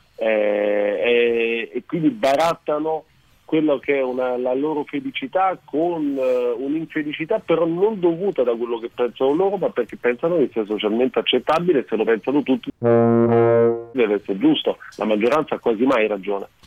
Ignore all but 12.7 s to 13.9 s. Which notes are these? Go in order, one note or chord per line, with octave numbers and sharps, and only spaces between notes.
A#2
A#2